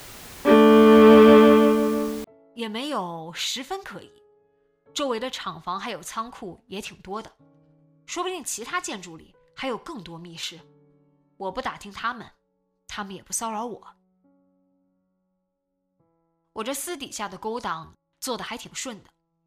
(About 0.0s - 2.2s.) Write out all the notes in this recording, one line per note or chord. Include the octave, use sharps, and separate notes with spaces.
A3 D4